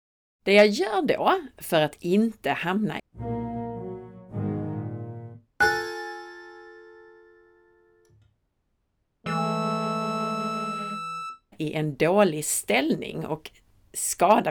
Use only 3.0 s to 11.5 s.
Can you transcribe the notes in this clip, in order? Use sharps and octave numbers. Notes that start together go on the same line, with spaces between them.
B1 A#2 A#3
F#3
G#2 B2 D#3 G#3
A#2
F4 A4 G#5 F#6
E3 G#3 A3 E6